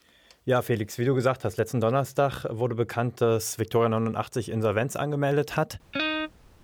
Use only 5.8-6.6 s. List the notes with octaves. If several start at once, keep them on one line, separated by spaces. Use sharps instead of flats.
C#4
D#4